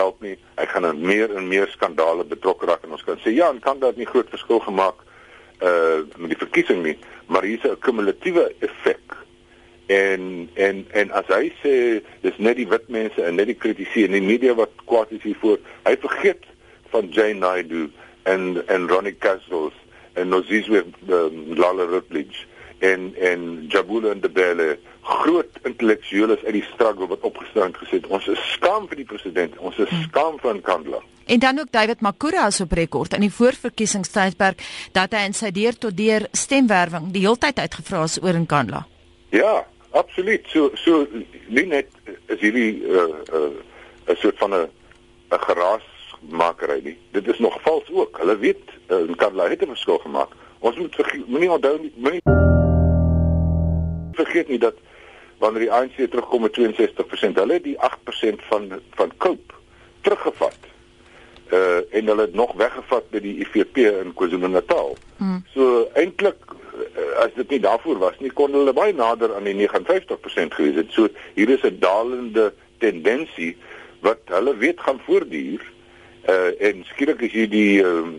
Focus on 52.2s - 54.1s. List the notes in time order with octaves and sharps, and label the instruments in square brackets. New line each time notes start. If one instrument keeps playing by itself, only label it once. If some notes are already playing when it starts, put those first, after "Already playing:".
[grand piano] E1 B2 G4 D5 F5 F6